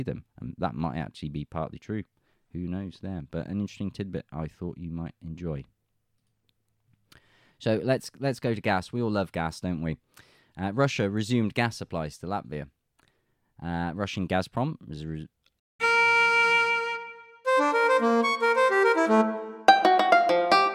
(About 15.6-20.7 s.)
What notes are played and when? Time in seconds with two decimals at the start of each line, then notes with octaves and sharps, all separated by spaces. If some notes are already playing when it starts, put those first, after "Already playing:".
15.81 A#4
17.46 C5
17.59 D4
17.73 A#4
17.89 C5
18.01 A#3
18.24 C#6
18.42 A#4
18.56 C5
18.70 G4
18.84 A#4
18.96 E4
19.08 A3
19.68 G5
19.85 F#4
19.99 F#4
20.12 F5
20.29 F3
20.52 G4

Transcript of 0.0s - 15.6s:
them. And that might actually be partly true. Who knows there? But an interesting tidbit I thought you might enjoy. So let's let's go to gas. We all love gas, don't we? Uh, Russia resumed gas supplies to Latvia. Uh, Russian Gazprom